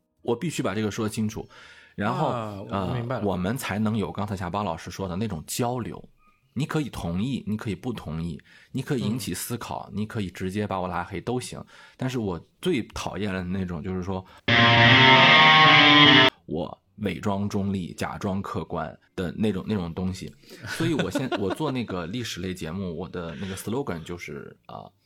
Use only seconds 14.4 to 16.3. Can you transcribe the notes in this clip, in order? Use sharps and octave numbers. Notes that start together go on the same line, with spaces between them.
A#2
A#2
C3
F3
D#3
D3
C3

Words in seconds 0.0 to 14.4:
我必须把这个说清楚，然后呃，我们才能有刚才夏巴老师说的那种交流。你可以同意，你可以不同意，你可以引起思考，你可以直接把我拉黑都行。但是我最讨厌的那种，就是说